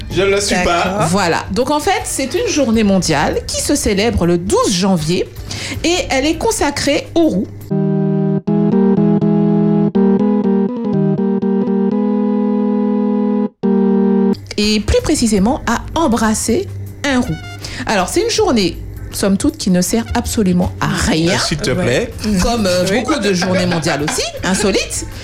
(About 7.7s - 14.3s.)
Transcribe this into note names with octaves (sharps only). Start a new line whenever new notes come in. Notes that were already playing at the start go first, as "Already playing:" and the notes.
Already playing: D#3 G3
E3 G#3
G3 A#3
E3 G#3
E3 G#3
G3 A#3
G#3 B3
G3 A#3
B3
A#3
G#3 B3
D#3 G3
G3 A#3
G3 A#3
B3
G3 A#3
G#3 B3
G3 A#3